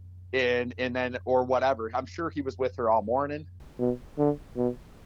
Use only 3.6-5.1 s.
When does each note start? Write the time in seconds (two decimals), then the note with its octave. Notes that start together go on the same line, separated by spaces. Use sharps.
3.79 B2
4.19 D3
4.57 B2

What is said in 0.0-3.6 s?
and and then or whatever. I'm sure he was with her all morning.